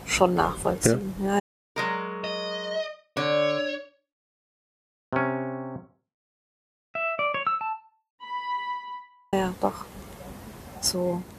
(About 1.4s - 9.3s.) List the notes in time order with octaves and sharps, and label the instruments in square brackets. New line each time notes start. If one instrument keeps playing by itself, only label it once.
[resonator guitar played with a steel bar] F#3 G#3 A#4
[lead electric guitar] D#5
[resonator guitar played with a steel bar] D3 [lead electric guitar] C#5
[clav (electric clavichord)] C3 C#4
[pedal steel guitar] E5
D5
C#5
E6
A5
[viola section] B5